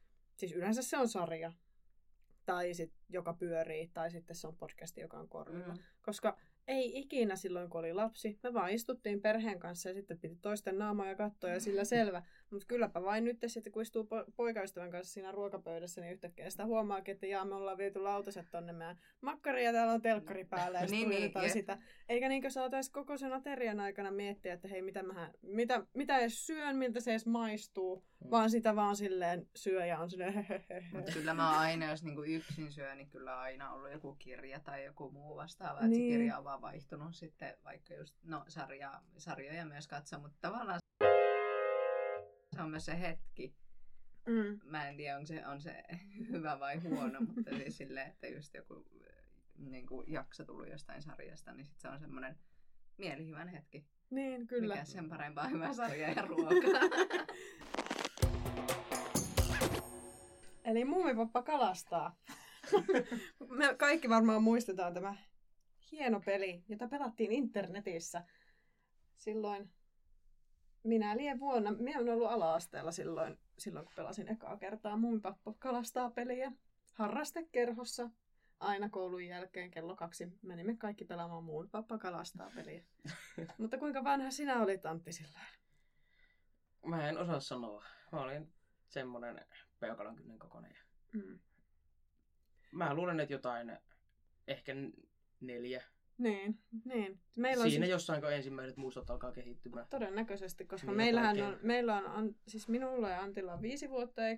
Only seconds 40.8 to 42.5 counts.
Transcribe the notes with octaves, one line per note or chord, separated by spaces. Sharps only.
G#4 B4 C5 D#5 F5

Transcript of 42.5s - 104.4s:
se on myös se hetki. Mm. Mä en tiedä, onko se, on se hyvä vai huono, mutta siis silleen, että just joku niin kuin jakso tullut jostain sarjasta, niin sit se on semmoinen mielihyvän hetki. Niin, kyllä. Mikä sen parempaa hyvää sarjaa ja ruokaa. Eli muumipappa kalastaa. Me kaikki varmaan muistetaan tämä hieno peli, jota pelattiin internetissä. Silloin minä liian vuonna, minä olen ollut ala-asteella silloin, silloin kun pelasin ekaa kertaa mun pappa kalastaa peliä. Harrastekerhossa aina koulun jälkeen kello kaksi menimme kaikki pelaamaan muun pappa kalastaa peliä. Mutta kuinka vanha sinä olit Antti silloin? Mä en osaa sanoa. Mä olin semmonen peukalon kynnen kokoinen. Mm. Mä luulen, että jotain ehkä neljä. Niin, niin. Meillä on Siinä siis... jossain, kun ensimmäiset muistot alkaa kehittymään. Todennäköisesti, koska niin meillähän on, meillä on, on, siis minulla ja Antilla on viisi vuotta